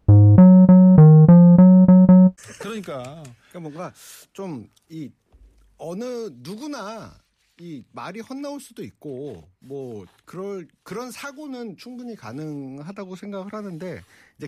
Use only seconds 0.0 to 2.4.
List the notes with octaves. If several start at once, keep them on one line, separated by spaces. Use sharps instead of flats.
G#2
F#3
F#3
D#3
F3
F#3
F#3
F#3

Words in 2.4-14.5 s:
그러니까 그러니까 뭔가 좀이 어느 누구나 이 말이 헛나올 수도 있고 뭐 그럴 그런 사고는 충분히 가능하다고 생각을 하는데 이제